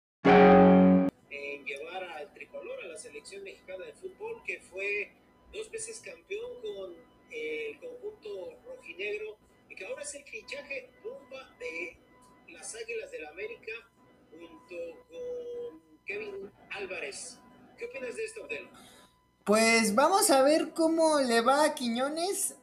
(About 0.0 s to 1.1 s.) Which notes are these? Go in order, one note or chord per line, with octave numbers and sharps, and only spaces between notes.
F#2 C#4 G#4 C#5 F#5 G5